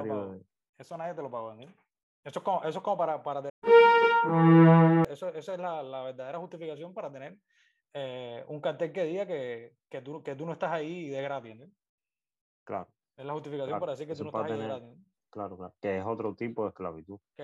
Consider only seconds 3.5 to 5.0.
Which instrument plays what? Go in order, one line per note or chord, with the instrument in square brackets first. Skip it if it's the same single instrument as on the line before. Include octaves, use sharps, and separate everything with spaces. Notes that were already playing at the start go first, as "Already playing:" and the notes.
[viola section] A#4
E3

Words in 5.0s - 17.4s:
eso, esa es la, la, verdadera justificación para tener eh, un cartel que diga que, que, tú, que tú no estás ahí de gratis. ¿no? Claro. Es la justificación para decir que tú no estás gratis. Claro, claro. Que es otro tipo de esclavitud. Que